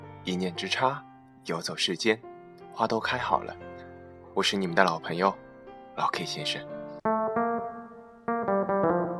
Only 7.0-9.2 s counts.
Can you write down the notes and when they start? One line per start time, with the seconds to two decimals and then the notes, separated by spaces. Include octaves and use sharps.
7.05 A3
7.36 A#3
8.28 A#3
8.48 G3
8.69 G3
8.83 E3
8.89 F3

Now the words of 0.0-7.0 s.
一念之差，游走世间，花都开好了。我是你们的老朋友 老 K 先生，